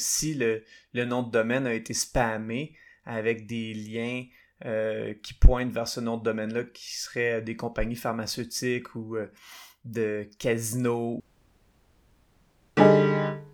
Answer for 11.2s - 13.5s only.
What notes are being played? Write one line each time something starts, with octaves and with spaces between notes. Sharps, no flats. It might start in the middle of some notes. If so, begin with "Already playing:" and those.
D3 G3 D#4 G#4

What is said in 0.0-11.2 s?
si le, nom de domaine a été spammé avec des liens euh, qui pointent vers ce nom de domaine-là, qui seraient des compagnies pharmaceutiques ou euh, de casinos